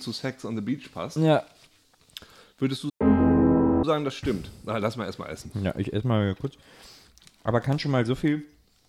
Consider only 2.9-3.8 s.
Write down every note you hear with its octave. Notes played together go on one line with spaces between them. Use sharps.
F1 G#3 C4
E3
E3
F1